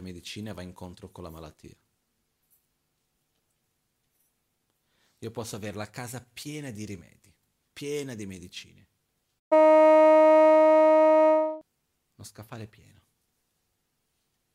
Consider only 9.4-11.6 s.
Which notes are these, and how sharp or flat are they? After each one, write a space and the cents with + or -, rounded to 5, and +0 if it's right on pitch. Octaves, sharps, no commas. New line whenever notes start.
D#4 +5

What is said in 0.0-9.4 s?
medicina va incontro con la malattia. Io posso avere la casa piena di rimedi, piena di medicine,